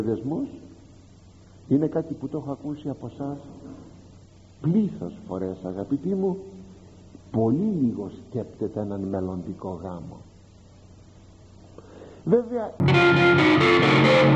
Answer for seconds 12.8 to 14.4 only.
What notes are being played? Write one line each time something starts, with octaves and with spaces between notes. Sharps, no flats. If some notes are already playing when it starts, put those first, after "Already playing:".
Already playing: F#2 C#3 F3
F#4
F4
F4
D#4 F#4
F4 A4
C#3 F#3 A3 D#4 F#4 A#4
A4 C5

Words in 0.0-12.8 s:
δεσμούς είναι κάτι που το έχω ακούσει από εσάς πλήθος φορές αγαπητοί μου. Πολύ λίγο σκέπτεται έναν μελλοντικό γάμο. Βέβαια